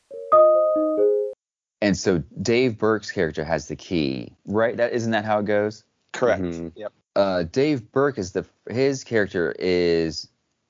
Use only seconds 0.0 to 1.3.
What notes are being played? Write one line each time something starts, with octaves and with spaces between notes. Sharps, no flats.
A#4 C#5
F4 D#5 D#6
C5
D#4
G#4 C5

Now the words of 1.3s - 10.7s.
And so Dave Burke's character has the key, right? That isn't that how it goes? Correct. Mhm. Yep. uh, Dave Burke is the his character is